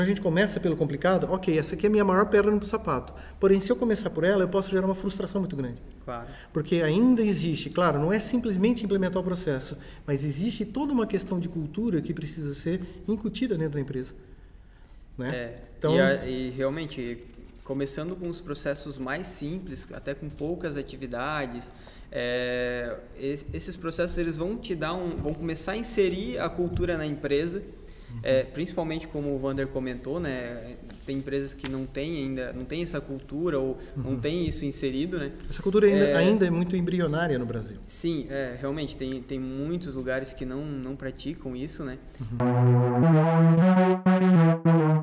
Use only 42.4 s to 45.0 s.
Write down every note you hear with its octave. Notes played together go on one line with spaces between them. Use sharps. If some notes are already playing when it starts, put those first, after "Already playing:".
Already playing: B2
E3
D#3
E3
E3
F#3
F#3
F#3
F#3
E3
E3
D#3